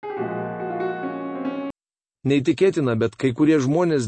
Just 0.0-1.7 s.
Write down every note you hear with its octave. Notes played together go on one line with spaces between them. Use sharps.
G#4
G4
A#2 F3 G#3 F#4
F#4
F4
F#4
C#4
C4
C#4